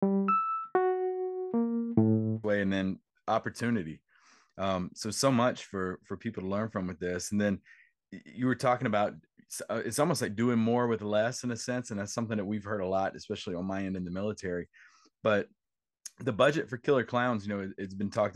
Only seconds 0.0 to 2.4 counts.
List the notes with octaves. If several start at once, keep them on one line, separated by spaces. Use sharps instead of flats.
G3
E6
F#4
A#3
A2